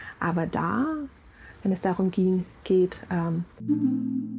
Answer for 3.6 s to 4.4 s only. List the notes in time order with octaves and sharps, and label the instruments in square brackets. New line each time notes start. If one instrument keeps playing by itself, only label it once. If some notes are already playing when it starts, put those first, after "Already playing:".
Already playing: [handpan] A#2 F3 A3
[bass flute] D4
C4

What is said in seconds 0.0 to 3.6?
Aber da wenn es darum ging, geht, ähm,